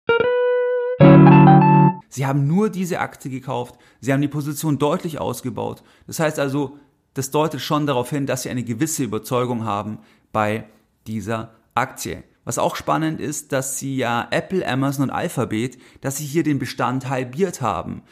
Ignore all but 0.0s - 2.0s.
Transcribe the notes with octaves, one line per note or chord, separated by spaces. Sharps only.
A#4
A#4
B4
D3 F#3 A#3 C#4 E4 C#5
G#5
A5
G5
A5